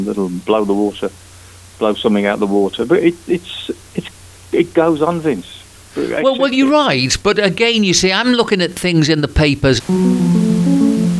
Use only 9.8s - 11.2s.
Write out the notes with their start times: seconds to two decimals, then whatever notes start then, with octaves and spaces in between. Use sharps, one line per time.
9.89 F#3
10.05 B3
10.20 F3
10.35 A3
10.50 F3
10.66 C#4
10.81 A3
10.97 F3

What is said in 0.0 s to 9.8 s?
That'll blow the water, blow something out of the water. But it, it's it's it goes on, Vince. Well, well, you're right, but again, you see, I'm looking at things in the papers,